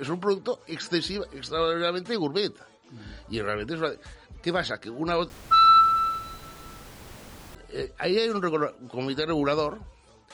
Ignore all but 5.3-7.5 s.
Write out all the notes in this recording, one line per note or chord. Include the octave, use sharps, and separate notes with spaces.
E6